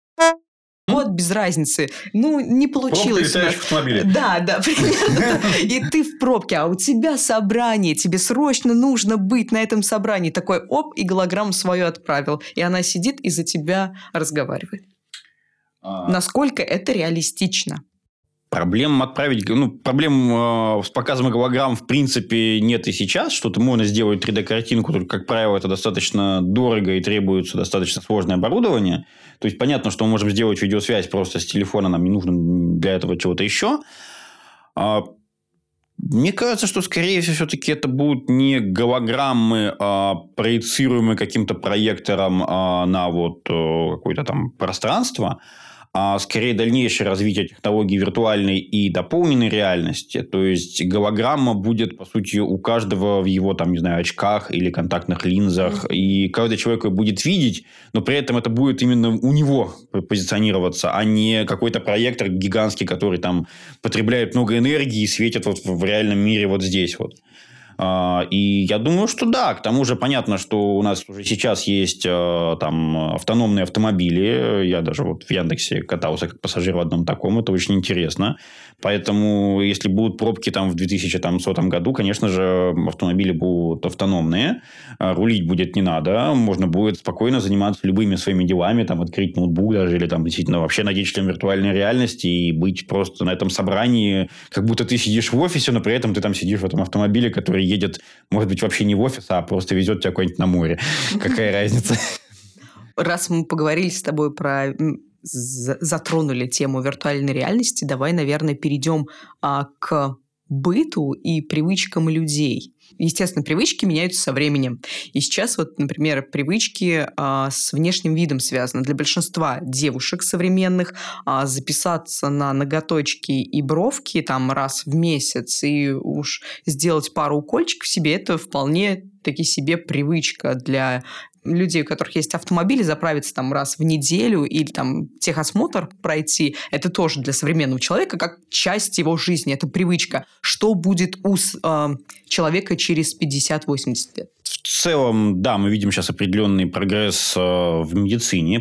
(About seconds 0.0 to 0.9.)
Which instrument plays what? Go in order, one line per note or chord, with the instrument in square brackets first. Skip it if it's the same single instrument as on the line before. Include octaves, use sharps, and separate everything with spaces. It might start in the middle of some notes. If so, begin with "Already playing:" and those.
[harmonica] E4